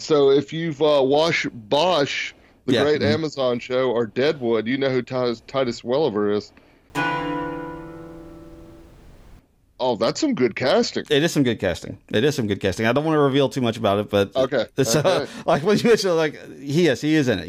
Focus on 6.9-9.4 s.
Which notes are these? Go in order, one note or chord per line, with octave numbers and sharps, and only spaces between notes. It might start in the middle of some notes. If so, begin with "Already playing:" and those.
D3 E3 C4 D4 F4 B4